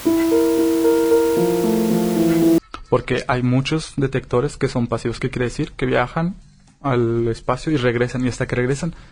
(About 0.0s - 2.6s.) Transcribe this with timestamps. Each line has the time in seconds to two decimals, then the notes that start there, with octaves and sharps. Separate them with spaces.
0.05 E4
0.31 A#4
0.58 E4
0.84 A#4
1.11 A#4
1.37 F3
1.64 A3
1.90 F3
2.16 E3
2.42 E3